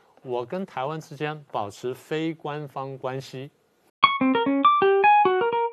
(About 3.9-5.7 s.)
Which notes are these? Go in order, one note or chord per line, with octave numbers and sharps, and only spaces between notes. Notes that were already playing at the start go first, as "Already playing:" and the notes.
C#6
C4
A#4
C#4
D6
G4
G#5
F#4
A#4
A#4